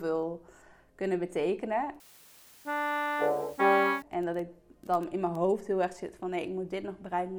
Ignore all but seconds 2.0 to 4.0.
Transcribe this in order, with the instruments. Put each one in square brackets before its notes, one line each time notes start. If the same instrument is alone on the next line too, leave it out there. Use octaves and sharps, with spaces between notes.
[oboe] D4
[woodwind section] C#2 D3
[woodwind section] G3 [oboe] C#4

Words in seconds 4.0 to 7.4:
En dat ik dan in mijn hoofd heel erg zit van, nee, ik moet dit nog bereiken, ik